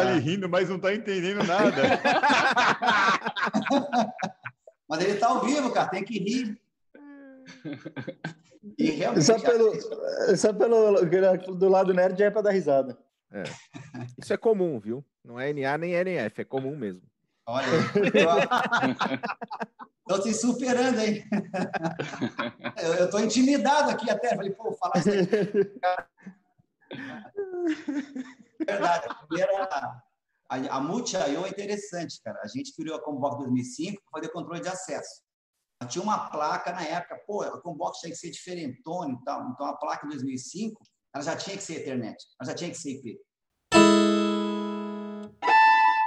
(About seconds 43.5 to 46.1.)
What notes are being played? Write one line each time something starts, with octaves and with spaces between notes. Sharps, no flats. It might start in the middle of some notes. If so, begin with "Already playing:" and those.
G#3 E4 A4
A5 B5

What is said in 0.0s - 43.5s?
ali rindo, mas não tá entendendo nada. mas ele tá ao vivo, cara, tem que rir. E realmente. Só pelo, só pelo do lado nerd já é para dar risada. É. Isso é comum, viu? Não é NA nem NF, é comum mesmo. Olha, estou te superando aí. Eu estou intimidado aqui até. Falei, pô, falar isso aí. Verdade, a primeira. A, a Multi.io é interessante, cara. A gente criou a Combox 2005 para fazer controle de acesso. Tinha uma placa na época, pô, a Combox tinha que ser diferentona e tal. Então, a placa de 2005, ela já tinha que ser Ethernet, ela já tinha que ser IP.